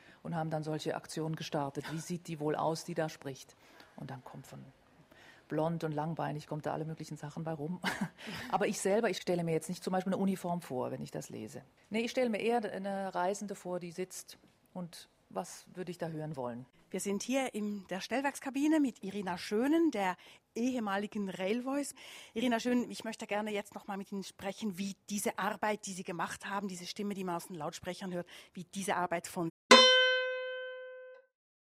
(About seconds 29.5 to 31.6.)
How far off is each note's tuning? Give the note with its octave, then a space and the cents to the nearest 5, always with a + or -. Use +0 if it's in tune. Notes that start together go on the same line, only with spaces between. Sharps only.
C5 -40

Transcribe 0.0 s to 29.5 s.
und haben dann solche Aktionen gestartet. Wie sieht die wohl aus, die da spricht? Und dann kommt von blond und langbeinig, kommt da alle möglichen Sachen bei rum. Aber ich selber, ich stelle mir jetzt nicht zum Beispiel eine Uniform vor, wenn ich das lese. Nee, ich stelle mir eher eine Reisende vor, die sitzt und was würde ich da hören wollen? Wir sind hier in der Stellwerkskabine mit Irina Schönen, der ehemaligen Railvoice. Irina Schönen, ich möchte gerne jetzt noch mal mit Ihnen sprechen, wie diese Arbeit, die Sie gemacht haben, diese Stimme, die man aus den Lautsprechern hört, wie diese Arbeit von